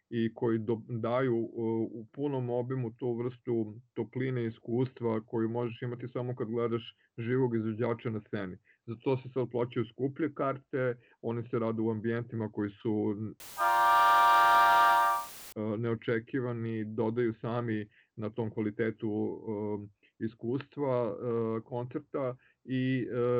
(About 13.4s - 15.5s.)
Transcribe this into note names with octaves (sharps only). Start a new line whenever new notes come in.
F4 D5 G5 A#5 D6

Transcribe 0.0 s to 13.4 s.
i koji do, daju u punom obimu tu vrstu topline iskustva koju možeš imati samo kad gledaš živog izvođača na sceni. Zato se sad plaćaju skuplje karte, one se rade u ambijentima koji su